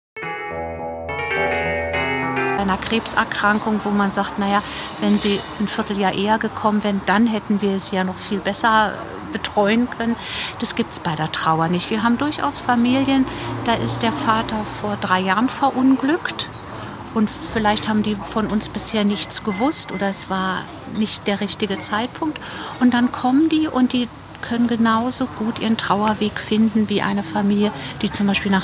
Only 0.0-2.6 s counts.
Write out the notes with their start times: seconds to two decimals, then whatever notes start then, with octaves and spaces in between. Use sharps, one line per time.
0.16 A4
0.22 E3 F#4 G#4
0.51 E2
0.79 E2
1.09 C#3 A4
1.19 A#4
1.31 G4 A4
1.37 E2
1.51 F#4 G#4
1.66 E2
1.93 C3 F#4 G#4
2.22 E3
2.36 F4 G4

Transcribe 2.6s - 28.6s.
einer Krebserkrankung, wo man sagt, naja, wenn Sie ein Vierteljahr eher gekommen wären, dann hätten wir Sie ja noch viel besser betreuen können. Das gibt es bei der Trauer nicht. Wir haben durchaus Familien, da ist der Vater vor drei Jahren verunglückt. Und vielleicht haben die von uns bisher nichts gewusst oder es war nicht der richtige Zeitpunkt. Und dann kommen die und die können genauso gut ihren Trauerweg finden wie eine Familie, die zum Beispiel nach